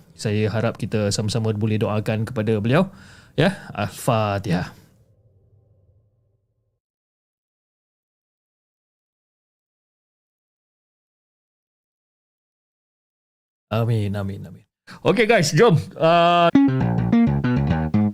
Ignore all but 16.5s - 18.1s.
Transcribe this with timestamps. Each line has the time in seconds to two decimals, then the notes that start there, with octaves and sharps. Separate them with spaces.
16.55 C#4
16.68 C3
16.80 A#1
16.98 A#1
17.12 A#3
17.27 C#2
17.44 B2
17.56 C#2
17.70 D#2
17.94 G#2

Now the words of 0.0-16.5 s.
saya harap kita sama-sama boleh doakan kepada beliau. Ya al-fatihah Amin, amin, amin. Okay guys, jom. Uh,